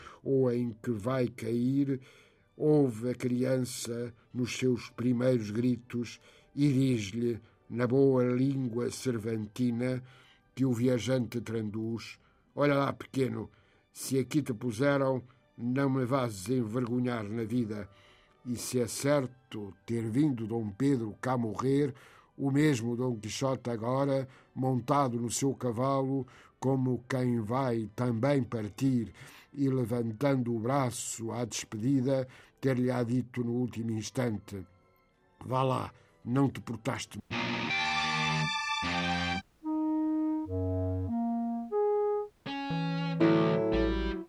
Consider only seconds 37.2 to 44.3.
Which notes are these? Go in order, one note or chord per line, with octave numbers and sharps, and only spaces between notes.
B1 A#2
D#2 G5 A5 D6
F2 G5
D#4
F#2
A#3
G#4
C#4
E3
D2 A2 F#3 E4
A1 G3